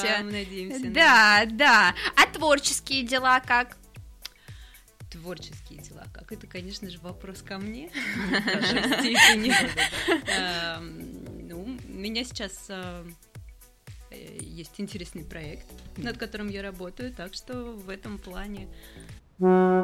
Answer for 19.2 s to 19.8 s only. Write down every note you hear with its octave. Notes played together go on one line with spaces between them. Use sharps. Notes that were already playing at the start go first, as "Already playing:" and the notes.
F#3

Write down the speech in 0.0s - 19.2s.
Да, мы надеемся. на Да, да. А творческие дела как? Творческие дела. Как это, конечно же, вопрос ко мне. Эм, Ну, у меня сейчас э, э, есть интересный проект, над которым я работаю, так что в этом плане